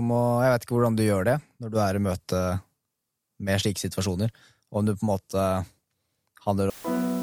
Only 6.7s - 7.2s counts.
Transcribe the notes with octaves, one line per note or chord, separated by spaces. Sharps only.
F#3 B3 E4 B4